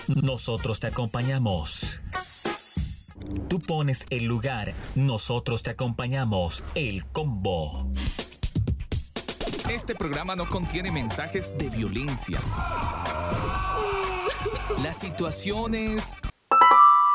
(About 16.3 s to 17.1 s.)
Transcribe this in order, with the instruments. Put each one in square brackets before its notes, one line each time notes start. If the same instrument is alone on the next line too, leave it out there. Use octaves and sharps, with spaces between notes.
[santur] E6
B5
D6